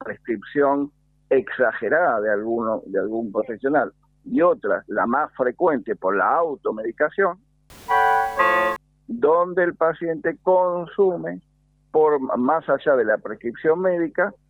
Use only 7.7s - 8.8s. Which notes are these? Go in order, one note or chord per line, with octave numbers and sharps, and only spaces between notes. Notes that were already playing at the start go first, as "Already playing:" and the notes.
A4 C#5 F#5 G5 B5
A2 F3 C#5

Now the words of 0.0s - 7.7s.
prescripción exagerada de alguno de algún profesional y otra, la más frecuente por la automedicación,